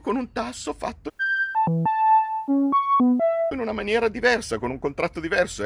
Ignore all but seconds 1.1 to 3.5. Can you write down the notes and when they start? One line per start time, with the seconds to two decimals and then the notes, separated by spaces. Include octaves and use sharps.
1.19 G6
1.55 A5
1.67 E3
1.86 A5
2.48 C#4
2.72 C#6
3.00 B3
3.20 E5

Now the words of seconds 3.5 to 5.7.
in una maniera diversa, con un contratto diverso,